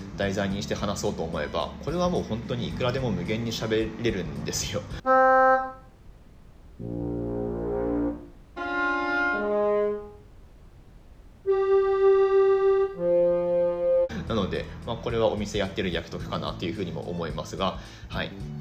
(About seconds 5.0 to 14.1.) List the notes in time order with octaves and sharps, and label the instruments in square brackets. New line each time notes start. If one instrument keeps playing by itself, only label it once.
[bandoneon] C4
[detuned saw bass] A#1
[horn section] C#4 D4 F4
[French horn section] G#3
[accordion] G4
F3